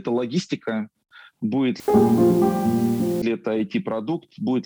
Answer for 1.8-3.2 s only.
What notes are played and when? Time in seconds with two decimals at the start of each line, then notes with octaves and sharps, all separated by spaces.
1.88 G#4
1.94 A#2 G3 G4
2.18 F3 F4
2.30 F3
2.41 G3 G4
2.65 A#2
3.00 F3